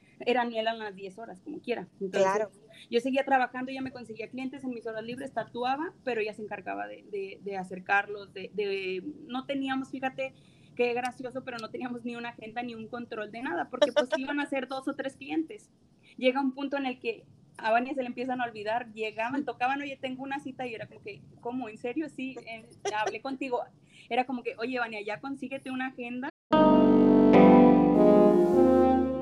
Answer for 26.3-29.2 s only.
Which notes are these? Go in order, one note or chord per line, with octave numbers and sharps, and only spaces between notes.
G1 A3 D#4
F3 G3 B3
G#3 F4
D#2 C4